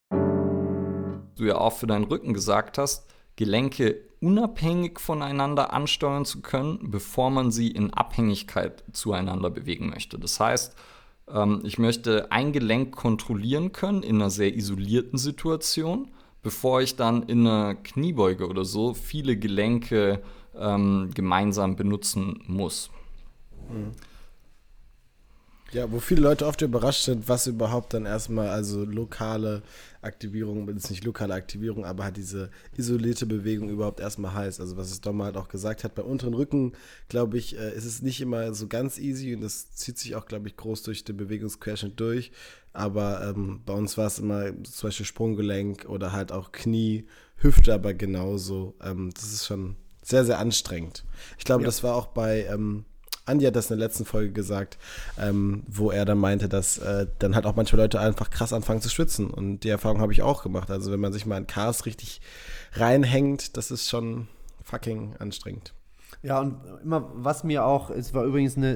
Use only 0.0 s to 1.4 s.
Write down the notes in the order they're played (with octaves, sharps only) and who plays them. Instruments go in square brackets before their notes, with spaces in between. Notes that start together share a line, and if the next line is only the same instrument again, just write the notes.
[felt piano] F#2 C#3 G3 A3 D4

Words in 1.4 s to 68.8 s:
du ja auch für deinen Rücken gesagt hast, Gelenke unabhängig voneinander ansteuern zu können, bevor man sie in Abhängigkeit zueinander bewegen möchte. Das heißt, ähm, ich möchte ein Gelenk kontrollieren können in einer sehr isolierten Situation, bevor ich dann in einer Kniebeuge oder so viele Gelenke ähm, gemeinsam benutzen muss. Ja, wo viele Leute oft überrascht sind, was überhaupt dann erstmal, also lokale Aktivierung, ist nicht lokale Aktivierung, aber halt diese isolierte Bewegung überhaupt erstmal heißt. Also was es Dom halt auch gesagt hat, beim unteren Rücken, glaube ich, äh, ist es nicht immer so ganz easy und das zieht sich auch, glaube ich, groß durch den Bewegungsquerschnitt durch. Aber ähm, bei uns war es immer zum Beispiel Sprunggelenk oder halt auch Knie, Hüfte aber genauso. Ähm, das ist schon sehr, sehr anstrengend. Ich glaube, Ja. das war auch bei ähm, Andi hat das in der letzten Folge gesagt, ähm, wo er dann meinte, dass äh, dann halt auch manche Leute einfach krass anfangen zu schwitzen. Und die Erfahrung habe ich auch gemacht. Also wenn man sich mal in Cars richtig reinhängt, das ist schon fucking anstrengend. Ja, und immer, was mir auch, es war übrigens eine,